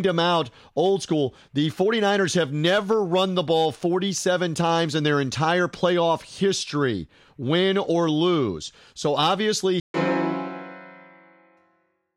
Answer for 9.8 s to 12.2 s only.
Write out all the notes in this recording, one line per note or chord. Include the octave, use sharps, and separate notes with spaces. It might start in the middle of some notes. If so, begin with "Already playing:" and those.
E3 F#3 C#4 F4 B4 C5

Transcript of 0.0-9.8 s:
them out, old school. The 49ers have never run the ball 47 times in their entire playoff history, win or lose. So obviously